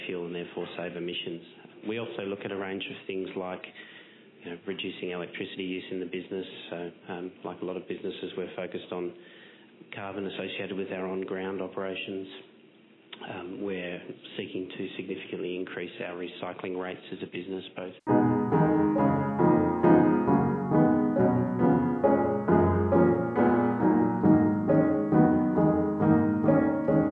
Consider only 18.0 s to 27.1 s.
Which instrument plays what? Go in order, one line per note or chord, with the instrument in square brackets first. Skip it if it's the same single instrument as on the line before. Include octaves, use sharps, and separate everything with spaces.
[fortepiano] B2 G#3 B3 D#4
F2 D#3 G#3 D#4
C#3 G#3 C#4
F2 F3 A#3 D#4
C#3 F3 G#3 B3 D#4
C#3 F#3 A#3
D#3 G#3 B3
B2 F#3 C#4
C#3 F3 B3
A#2 G#3 C#4
F#2 F3 G#3
A#2 F3 A#3 C#4
A#2 G#3 B3
A#2 F#3 A#3 D#4
G#2 D#3 F#3 A#3
D#3 G#3 C#4
D#3 F#3 B3
F2 D#3 G#3
G#2 D#3 A#3 D#4
D#3 A#3 C#4
D#3 G#3 C#4